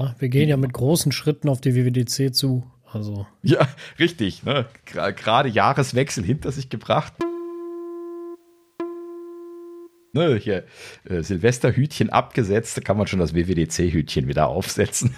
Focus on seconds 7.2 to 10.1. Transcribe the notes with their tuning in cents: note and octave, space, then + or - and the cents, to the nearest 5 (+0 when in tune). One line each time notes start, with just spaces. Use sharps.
F4 -30
F4 -25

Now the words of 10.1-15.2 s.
Ne? Hier äh, Silvesterhütchen abgesetzt, da kann man schon das WWDC-Hütchen wieder aufsetzen.